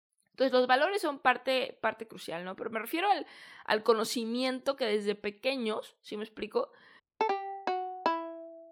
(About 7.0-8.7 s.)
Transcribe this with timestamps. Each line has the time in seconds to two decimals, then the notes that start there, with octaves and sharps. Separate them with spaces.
7.21 A4
7.29 G4
7.67 F#4
8.06 E4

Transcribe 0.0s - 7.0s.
Entonces los valores son parte, parte crucial, ¿no? Pero me refiero al, al conocimiento que desde pequeños, si me explico,